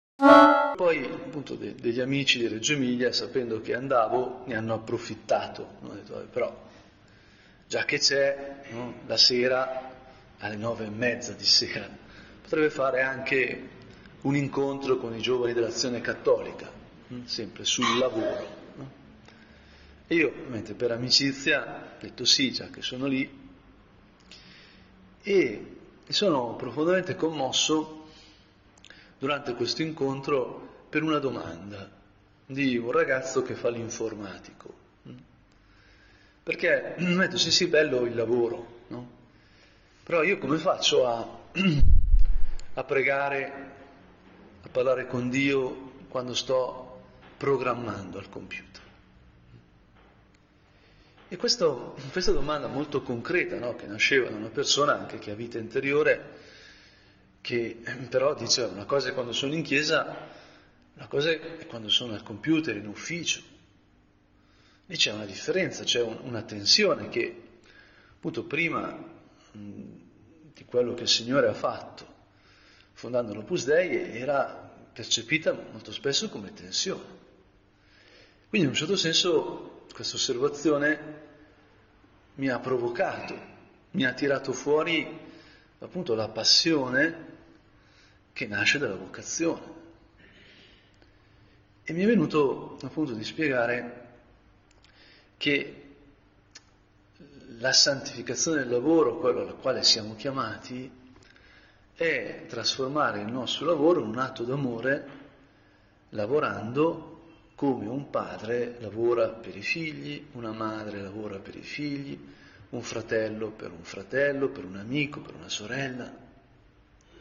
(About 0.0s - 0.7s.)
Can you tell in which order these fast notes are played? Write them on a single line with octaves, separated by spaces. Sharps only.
C#4 D4 E5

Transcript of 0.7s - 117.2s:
poi appunto de- degli amici di Reggio Emilia, sapendo che andavo, ne hanno approfittato. Hanno detto, però, già che c'è, no? la sera, alle nove e mezza di sera, potrebbe fare anche un incontro con i giovani dell'azione cattolica, hm? sempre sul lavoro. E io, ovviamente, per amicizia, ho detto sì, già che sono lì, e sono profondamente commosso durante questo incontro per una domanda di un ragazzo che fa l'informatico. Perché mi detto, sì sì, bello il lavoro, no? Però io come faccio a, a pregare, a parlare con Dio quando sto programmando al computer? E questo, questa domanda molto concreta, no? che nasceva da una persona anche che ha vita interiore, che però dice una cosa è quando sono in chiesa, una cosa è quando sono al computer, in ufficio. Lì c'è una differenza, c'è un, una tensione che appunto prima mh, di quello che il Signore ha fatto, fondando l'Opus Dei, era percepita molto spesso come tensione. Quindi in un certo senso questa osservazione mi ha provocato, mi ha tirato fuori appunto la passione che nasce dalla vocazione. E mi è venuto appunto di spiegare che la santificazione del lavoro, quello al quale siamo chiamati, è trasformare il nostro lavoro in un atto d'amore lavorando come un padre lavora per i figli, una madre lavora per i figli, un fratello per un fratello, per un amico, per una sorella.